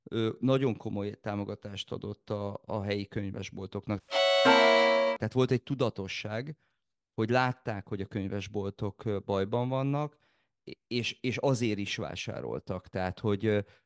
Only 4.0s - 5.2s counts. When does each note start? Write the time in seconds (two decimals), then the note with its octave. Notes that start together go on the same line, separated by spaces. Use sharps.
4.11 C#5 E5 F#5
4.45 A#3 C4 E4 A#4 A5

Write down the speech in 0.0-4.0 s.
nagyon komoly támogatást adott a, a helyi könyvesboltoknak.